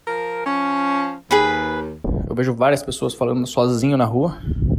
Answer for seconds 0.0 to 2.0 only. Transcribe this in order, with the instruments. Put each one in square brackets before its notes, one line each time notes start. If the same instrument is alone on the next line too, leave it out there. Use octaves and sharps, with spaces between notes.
[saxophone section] F3 A#4
F3 C#4
[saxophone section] D#2 [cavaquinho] G#4 B4 B5